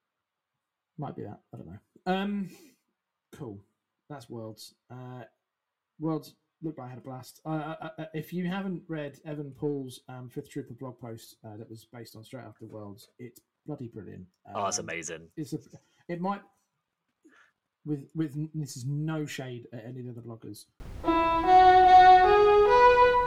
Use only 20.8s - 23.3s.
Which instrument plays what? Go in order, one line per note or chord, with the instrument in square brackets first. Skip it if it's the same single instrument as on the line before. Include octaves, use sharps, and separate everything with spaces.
[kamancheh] E4
F#4
F#4
G#4
B4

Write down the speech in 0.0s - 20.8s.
Might be that. I don't know. Um, cool. That's worlds. Uh, worlds. look, I had a blast. Uh, uh, uh, if you haven't read Evan Paul's um, Fifth Trooper blog post uh, that was based on Straight After Worlds, it's bloody brilliant. Oh, it's Um, amazing. It's a, it might with with this is no shade at any of the other bloggers,